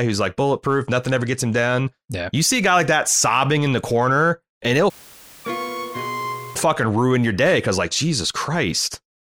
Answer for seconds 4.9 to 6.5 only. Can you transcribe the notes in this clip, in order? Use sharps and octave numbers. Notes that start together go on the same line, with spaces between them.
A#3 B3 F4 C#6
B2 F#4 G#4 C6